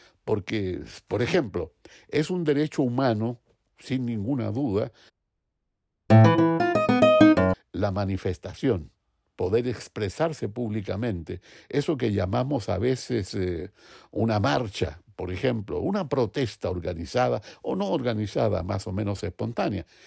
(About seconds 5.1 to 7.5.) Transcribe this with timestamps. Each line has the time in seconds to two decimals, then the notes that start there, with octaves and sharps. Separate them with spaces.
6.10 A2
6.24 E3
6.38 E3
6.60 F4
6.75 D#5
6.89 B3
7.02 D#5
7.21 D#4
7.37 F#2